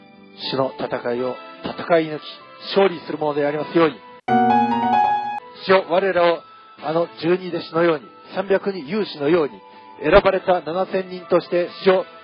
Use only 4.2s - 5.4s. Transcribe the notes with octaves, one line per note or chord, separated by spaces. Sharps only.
B2 A#3 F#5
G#5
A#5
F#5
G#5
G#5